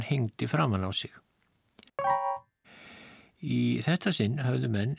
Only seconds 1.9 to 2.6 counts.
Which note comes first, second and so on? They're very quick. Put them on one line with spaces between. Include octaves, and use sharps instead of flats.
C#5 C#6 G5 B5 A#5